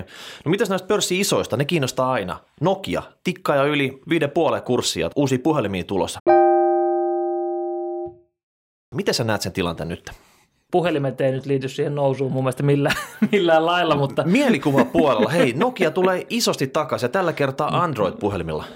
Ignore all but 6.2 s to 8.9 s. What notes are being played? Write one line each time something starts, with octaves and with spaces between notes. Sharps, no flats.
F4 D#5 G5